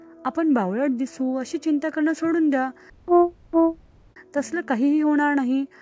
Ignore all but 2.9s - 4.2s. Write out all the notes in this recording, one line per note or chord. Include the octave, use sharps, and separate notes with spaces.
F4
E4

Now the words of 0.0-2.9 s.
आपण बावळट दिसू अशी चिंता करणं सोडून द्या.